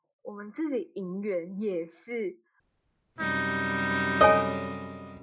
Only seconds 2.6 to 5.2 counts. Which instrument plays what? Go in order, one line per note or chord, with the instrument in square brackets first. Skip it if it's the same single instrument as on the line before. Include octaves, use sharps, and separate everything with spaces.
[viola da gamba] F#2 C3 G3 [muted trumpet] D#4
[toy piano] A4 C#5 G#5 [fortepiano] D#5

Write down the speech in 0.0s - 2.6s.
我们自己营员也是。